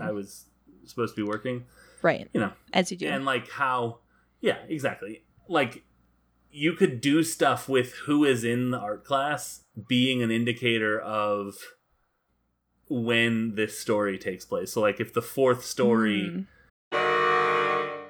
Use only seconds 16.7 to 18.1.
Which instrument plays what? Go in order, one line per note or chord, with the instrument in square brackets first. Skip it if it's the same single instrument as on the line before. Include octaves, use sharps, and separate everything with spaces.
[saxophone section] G2 D3 D#3 F#4